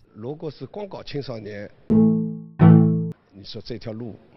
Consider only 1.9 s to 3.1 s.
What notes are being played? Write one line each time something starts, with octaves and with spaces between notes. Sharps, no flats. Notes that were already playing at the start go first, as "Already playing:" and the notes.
Already playing: A2 E3 A3
A2 E3 A3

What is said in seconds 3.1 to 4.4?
你说这条路